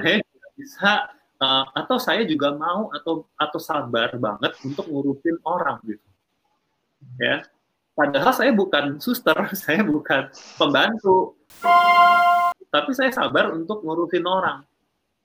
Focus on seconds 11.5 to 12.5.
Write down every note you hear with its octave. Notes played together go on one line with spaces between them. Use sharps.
F5 C6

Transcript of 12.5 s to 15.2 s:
tapi saya sabar untuk ngurusin orang